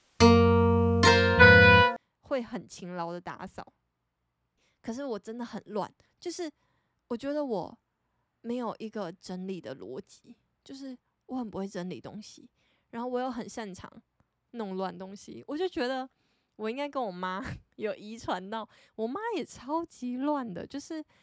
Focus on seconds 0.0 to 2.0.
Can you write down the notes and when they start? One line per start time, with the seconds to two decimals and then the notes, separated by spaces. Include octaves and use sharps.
0.20 F#2 A#3
1.03 F4 A#4 C5
1.38 F2 G#2 B4